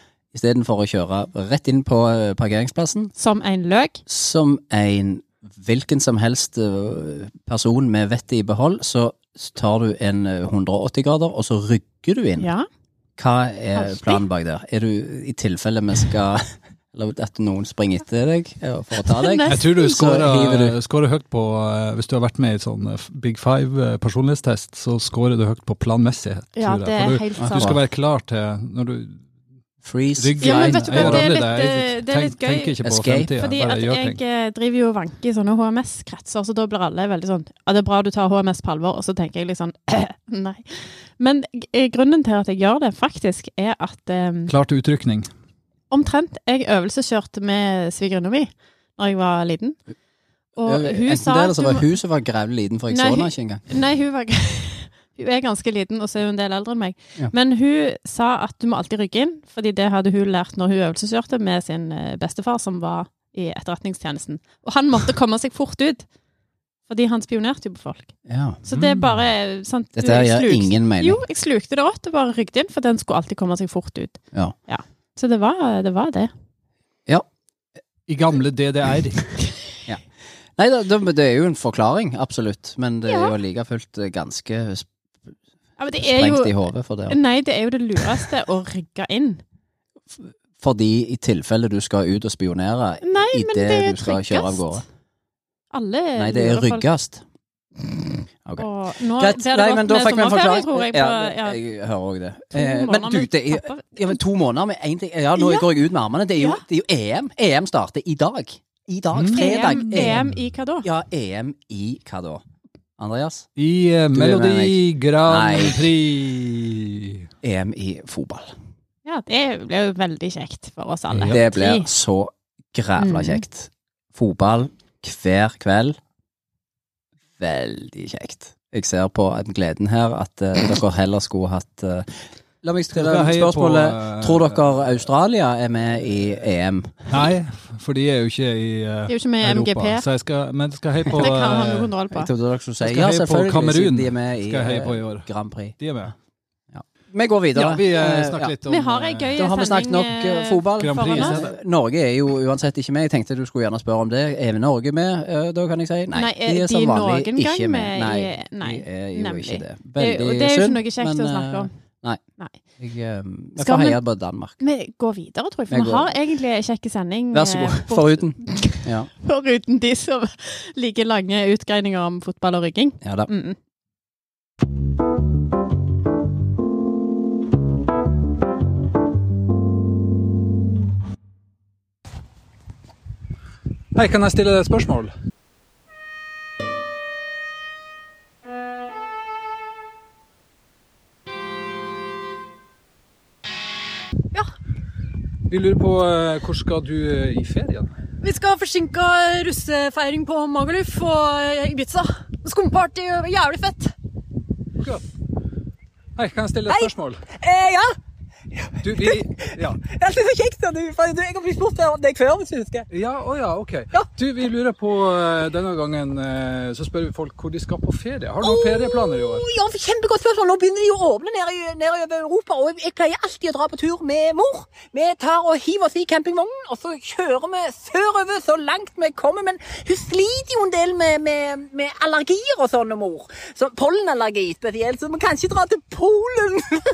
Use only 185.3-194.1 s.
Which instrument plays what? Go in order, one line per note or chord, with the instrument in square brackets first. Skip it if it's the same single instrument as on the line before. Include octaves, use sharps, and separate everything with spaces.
[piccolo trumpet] D#5
[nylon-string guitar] D5
[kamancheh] B3
A4
[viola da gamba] A2 F3 G#3 [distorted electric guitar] G4 [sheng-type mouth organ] C5
[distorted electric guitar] G#3 F#4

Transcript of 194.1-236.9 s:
Ja. Vi lurer på eh, hvor skal du eh, i ferien? Vi skal ha forsinka russefeiring på Magaluf og Ibiza. Skumparty, jævlig fett. Hei, kan jeg stille et Hei. spørsmål? Eh, ja, Du, vi Ja. det er så kjekt. at Du, for jeg har blitt spurt om deg før, hvis du husker. Ja, å ja, ok. Ja. Du, vi lurer på eh, denne gangen eh, Så spør vi folk hvor de skal på ferie. Har du noen ferieplaner i år? Ja, kjempegodt spørsmål. Nå begynner de å åpne nedover nede Europa, og jeg pleier alltid å dra på tur med mor. Vi tar og hiver oss i campingvognen, og så kjører vi sørover så langt vi kommer. Men hun sliter jo en del med, med, med allergier og sånn, mor. Så pollenallergi spesielt, så vi kan ikke dra til Polen.